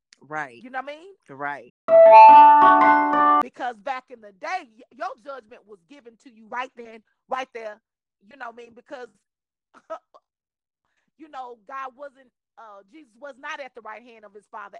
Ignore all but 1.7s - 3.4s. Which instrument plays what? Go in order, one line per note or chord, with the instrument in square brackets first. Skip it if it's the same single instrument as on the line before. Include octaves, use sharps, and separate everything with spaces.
[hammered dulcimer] E5
A5
D4
F#4
C6
D5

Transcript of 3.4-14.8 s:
Because back in the day, your judgment was given to you right then, right there. You know what I mean? Because, you know, God wasn't, uh, Jesus was not at the right hand of his father